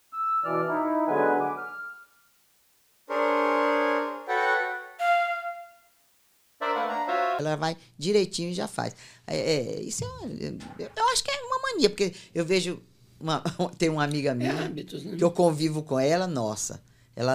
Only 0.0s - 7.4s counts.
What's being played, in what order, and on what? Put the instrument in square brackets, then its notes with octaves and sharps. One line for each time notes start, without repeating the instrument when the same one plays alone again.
[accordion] E6
B2 E3 D5 F6
D#4 E4
D3 F#3 G#3 B3 B4 G#5
D6
F6
[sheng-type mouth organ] D4 G#4 A#4 C5 C#5
F#4 A4 B4 C#5 F#5 G5
[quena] F5
[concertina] D4 A#4 C5 D5 E5
A3 A#3 B4 F#5
D4 A#5
F4 F#4 C5 C#5 E5 F5